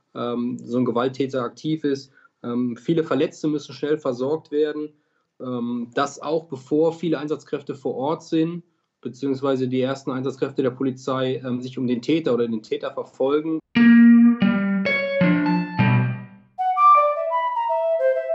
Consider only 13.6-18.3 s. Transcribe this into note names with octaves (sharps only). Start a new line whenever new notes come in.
A#3
G3
C#5
F3 D4
A5
B2 G3
F#5
D6
D5
E5
B5
A#5
E5
C5
E5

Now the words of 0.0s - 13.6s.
ähm, so ein Gewalttäter aktiv ist. Ähm, viele Verletzte müssen schnell versorgt werden. Ähm, das auch bevor viele Einsatzkräfte vor Ort sind beziehungsweise die ersten Einsatzkräfte der Polizei ähm, sich um den Täter oder den Täter verfolgen